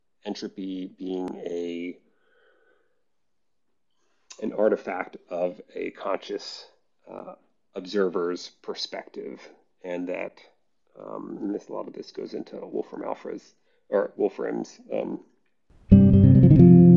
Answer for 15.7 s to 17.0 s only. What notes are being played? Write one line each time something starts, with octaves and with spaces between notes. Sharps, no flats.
G2 C3 G3
G2 G3
C3
G3
F3
D#3
C3 F3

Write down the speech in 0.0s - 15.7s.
entropy being a an artifact of a conscious uh, observer's perspective, and that um, and this, a lot of this goes into Wolfram Alpha's or Wolfram's um,